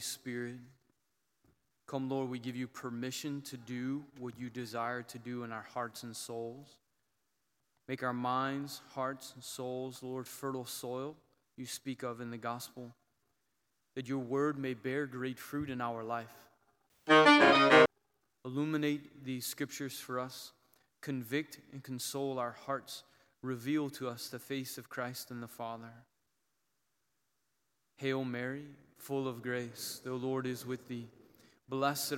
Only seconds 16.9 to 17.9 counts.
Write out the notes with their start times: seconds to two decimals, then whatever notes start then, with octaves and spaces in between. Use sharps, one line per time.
17.09 D#3
17.25 D4
17.38 A2 D3 G#3 C#4 F4
17.53 C#3 D#5
17.70 C3 D#3